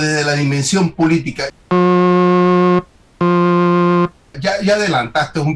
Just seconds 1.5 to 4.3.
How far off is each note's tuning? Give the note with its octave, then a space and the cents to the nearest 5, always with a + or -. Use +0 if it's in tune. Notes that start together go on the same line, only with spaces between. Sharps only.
F3 +45
F3 +5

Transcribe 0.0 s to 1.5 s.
desde la dimensión política,